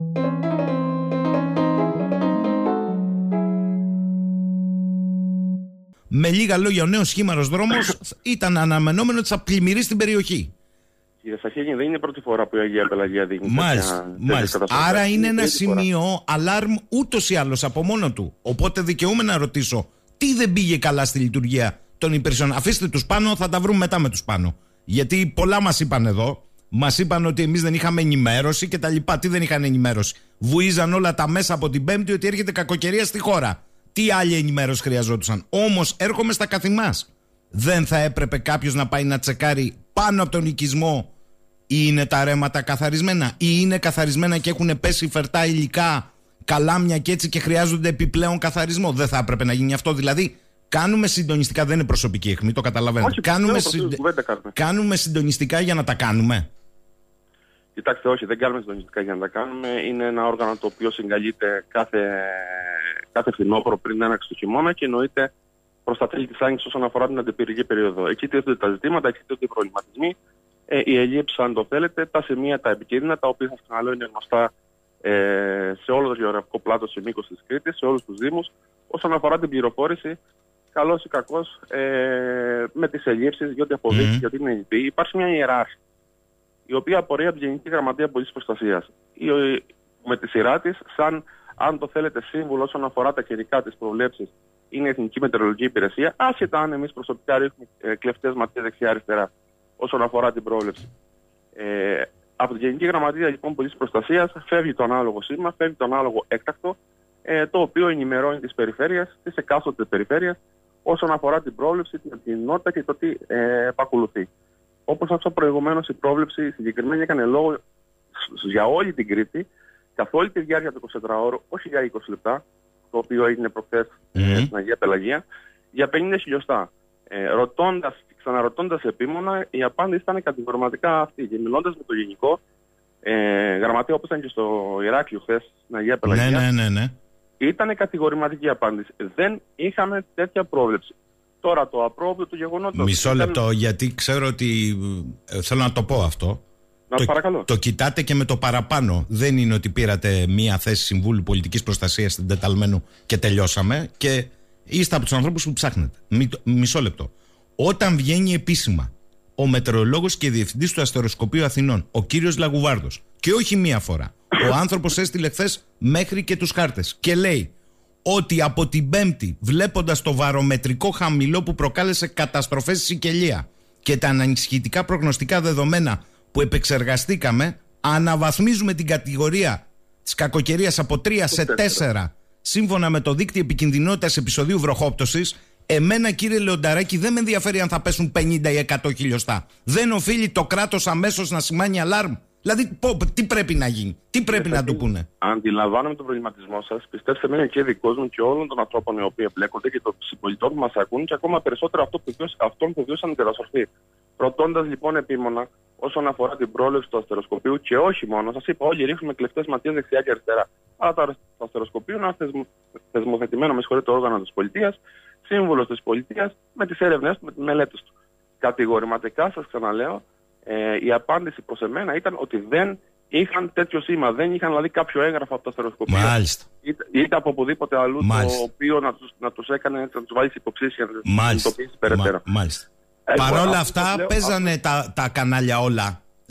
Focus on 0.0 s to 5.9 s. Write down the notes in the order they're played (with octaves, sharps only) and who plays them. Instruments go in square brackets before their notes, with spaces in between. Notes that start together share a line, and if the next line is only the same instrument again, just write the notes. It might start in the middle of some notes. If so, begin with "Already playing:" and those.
Already playing: [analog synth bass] E3
[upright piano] C4
C#4
E4
D#4
C#4
C4
C4
D#4
C#4
C4 D#4
E4 G#4
[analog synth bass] E3
[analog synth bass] F#3 [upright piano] C#4
[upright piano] C#4
C4 D#4
[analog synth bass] A3
[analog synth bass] G#3 [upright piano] C4 D#4
[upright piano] F#4 A4
[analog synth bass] F#3
[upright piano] E4 G#4